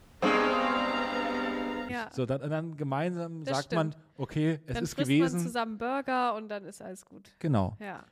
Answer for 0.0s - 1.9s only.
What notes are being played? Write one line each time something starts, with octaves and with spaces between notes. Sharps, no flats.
G2 G#3 B3 C4 F5 A#5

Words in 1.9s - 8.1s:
Ja. So, dann, dann gemeinsam Das sagt man, stimmt. okay, es Dann ist frisst gewesen. man zusammen Burger und dann ist alles gut. Genau, Ja.